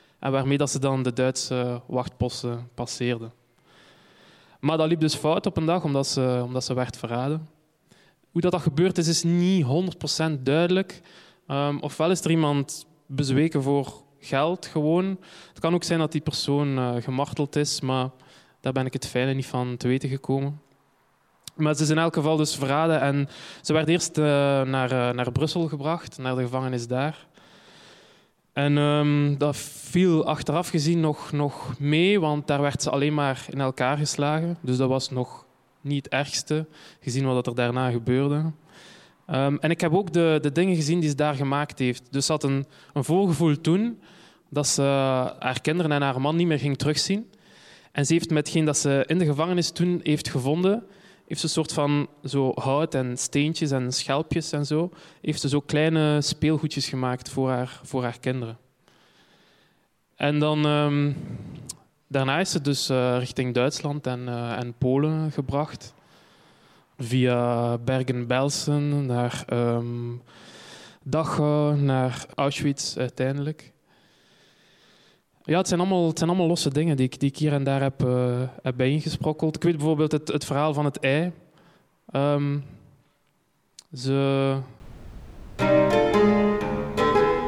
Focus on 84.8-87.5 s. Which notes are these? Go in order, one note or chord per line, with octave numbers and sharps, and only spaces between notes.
C3 G3 D#4
F4 A4
G#3
D2
D3 B3 G4
E3 B3 G#4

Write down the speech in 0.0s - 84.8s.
En waarmee dat ze dan de Duitse wachtposten passeerde. Maar dat liep dus fout op een dag, omdat ze, omdat ze werd verraden. Hoe dat, dat gebeurd is, is niet 100% duidelijk. Um, ofwel is er iemand bezweken voor geld gewoon. Het kan ook zijn dat die persoon uh, gemarteld is, maar daar ben ik het fijne niet van te weten gekomen. Maar ze is in elk geval dus verraden en ze werd eerst uh, naar, uh, naar Brussel gebracht, naar de gevangenis daar. En um, dat viel achteraf gezien nog, nog mee, want daar werd ze alleen maar in elkaar geslagen. Dus dat was nog niet het ergste, gezien wat er daarna gebeurde. Um, en ik heb ook de, de dingen gezien die ze daar gemaakt heeft. Dus ze had een, een voorgevoel toen dat ze haar kinderen en haar man niet meer ging terugzien. En ze heeft met hetgeen dat ze in de gevangenis toen heeft gevonden, heeft ze een soort van zo hout en steentjes en schelpjes en zo, heeft ze zo kleine speelgoedjes gemaakt voor haar, voor haar kinderen. En dan, um, daarna is ze dus uh, richting Duitsland en, uh, en Polen gebracht. Via Bergen-Belsen naar um, Dachau, naar Auschwitz uiteindelijk. Ja, het zijn, allemaal, het zijn allemaal losse dingen die ik, die ik hier en daar heb, uh, heb bijeengesprokkeld. Ik weet bijvoorbeeld het, het verhaal van het ei. Um, ze,